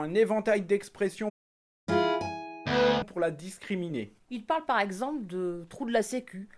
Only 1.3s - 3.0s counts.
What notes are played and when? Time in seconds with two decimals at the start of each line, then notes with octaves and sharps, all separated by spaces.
1.88 E4 F4 G#4
2.21 G#5
2.67 D2 B3